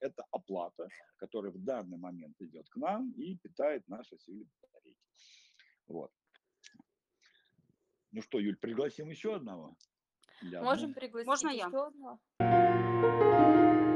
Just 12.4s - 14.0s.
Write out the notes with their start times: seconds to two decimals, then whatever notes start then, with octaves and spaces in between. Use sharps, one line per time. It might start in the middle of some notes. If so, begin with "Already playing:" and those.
Already playing: A#2 F#3 A#3 F4 F#4
12.51 F4
13.03 A#4
13.21 G#4
13.32 F4
13.38 D#4
13.55 F4